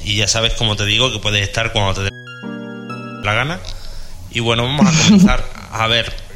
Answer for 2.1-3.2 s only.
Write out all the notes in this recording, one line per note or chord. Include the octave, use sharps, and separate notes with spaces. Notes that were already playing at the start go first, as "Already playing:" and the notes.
Already playing: B2 G#6
F6
G3 A#3 D4
B2 E6